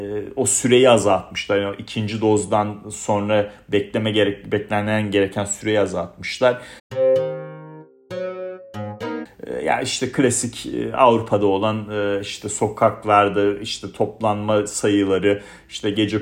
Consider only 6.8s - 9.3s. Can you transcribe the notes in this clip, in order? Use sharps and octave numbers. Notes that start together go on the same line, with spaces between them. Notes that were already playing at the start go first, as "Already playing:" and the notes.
C3 C4
D#3
F#3
G#2
A#3 B3 D#4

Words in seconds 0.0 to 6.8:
o süreyi azaltmışlar. Yani ikinci dozdan sonra bekleme gerek beklenen gereken süreyi azaltmışlar.